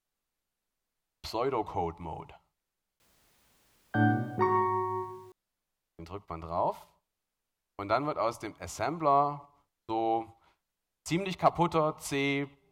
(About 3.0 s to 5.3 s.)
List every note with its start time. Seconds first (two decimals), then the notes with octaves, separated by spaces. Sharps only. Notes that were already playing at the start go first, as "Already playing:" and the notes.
3.94 A2 D4 F#5 G6
4.10 B2
4.38 G#2 F#4 A#5 C#6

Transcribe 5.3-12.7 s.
Den drückt man drauf und dann wird aus dem Assembler so ziemlich kaputter C